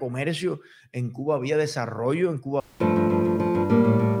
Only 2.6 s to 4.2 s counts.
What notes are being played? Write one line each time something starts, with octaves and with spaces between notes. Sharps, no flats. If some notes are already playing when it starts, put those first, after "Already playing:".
G2 F3 A3
G2
G2
G2
F3
G2
A2 G3 A#3
A2
A2